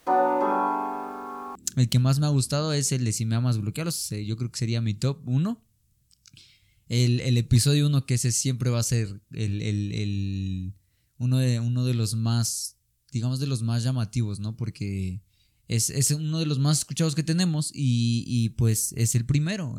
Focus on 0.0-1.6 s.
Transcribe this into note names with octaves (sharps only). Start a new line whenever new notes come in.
F#3 B3 D4
G3 A3 G#4 C#6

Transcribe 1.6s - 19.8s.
El que más me ha gustado es el de si me amas, bloquealos. Eh, Yo creo que sería mi top 1. El, el episodio 1 que ese siempre va a ser el, el- el- uno de, uno de los más, digamos, de los más llamativos, ¿no? Porque es, es uno de los más escuchados que tenemos y, y, pues es el primero,